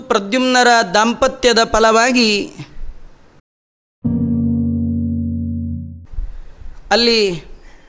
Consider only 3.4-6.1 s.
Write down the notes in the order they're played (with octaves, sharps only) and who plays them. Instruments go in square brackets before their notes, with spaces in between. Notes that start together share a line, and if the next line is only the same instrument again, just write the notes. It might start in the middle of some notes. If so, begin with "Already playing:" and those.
[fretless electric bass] F2 C#3 A#3 B3